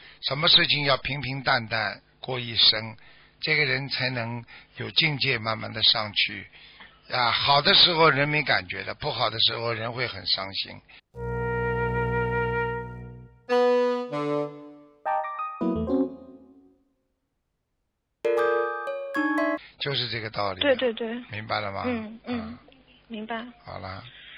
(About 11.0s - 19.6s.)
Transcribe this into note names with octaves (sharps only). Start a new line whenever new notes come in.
B1 A#4
B3
D3
D#5 G5 A5 A#5 D6
D6 A#6
D#6
F#3 A#3 B3 E4 B4
E2 A3
C4 C#4 F#4 C5
F4 A4 A#4 D5
G#5 D6 D#6 G6
C#5
D4 D#4 C#6 G#6
D5 E5 C6 B6